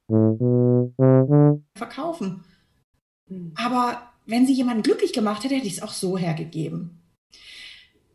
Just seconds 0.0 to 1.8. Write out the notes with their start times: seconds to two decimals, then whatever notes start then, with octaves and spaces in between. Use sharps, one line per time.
0.11 A2
0.41 B2
1.00 C3
1.29 D3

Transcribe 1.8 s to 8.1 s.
verkaufen. Mhm. Aber wenn sie jemanden glücklich gemacht hätte, hätte ich es auch so hergegeben.